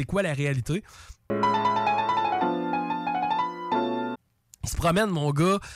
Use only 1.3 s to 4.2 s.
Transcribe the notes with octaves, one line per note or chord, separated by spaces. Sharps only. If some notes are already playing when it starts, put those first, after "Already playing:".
Already playing: A2 G#3 C#4 F4
B5
A5
B5
A5
G#5
A5
B5
A5
G#5
F#5
F3 B3 D4 F4 A5
G#5
A5
G#5
F#5
G#5
A5
B5
B2 A3 C#4 F4 A5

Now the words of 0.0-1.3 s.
quoi la réalité.